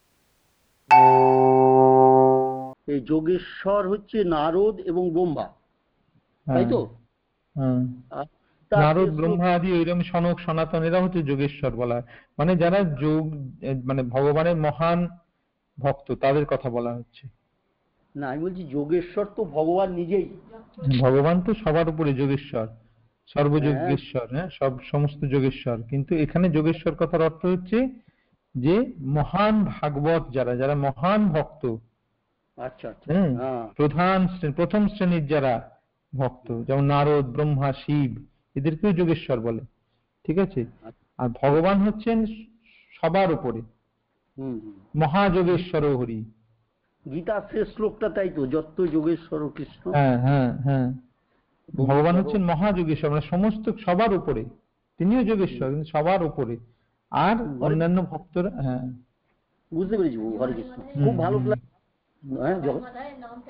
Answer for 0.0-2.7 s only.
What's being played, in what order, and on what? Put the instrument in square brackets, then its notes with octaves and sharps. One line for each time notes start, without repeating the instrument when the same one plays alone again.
[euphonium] C3 [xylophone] F#5 A5